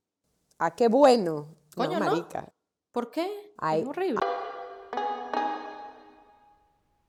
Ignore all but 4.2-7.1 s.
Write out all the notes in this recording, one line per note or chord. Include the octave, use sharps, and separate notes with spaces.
G4 B4 F5
B3 G#4
D#4 G#4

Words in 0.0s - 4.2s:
Ah, qué bueno. Coño, no, ¿no? marica. ¿Por qué? Hay, es horrible.